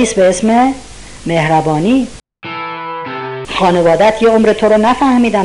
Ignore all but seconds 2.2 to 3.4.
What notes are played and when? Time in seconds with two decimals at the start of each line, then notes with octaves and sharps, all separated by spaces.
2.45 E3 A4
2.76 B4
3.06 C3 A4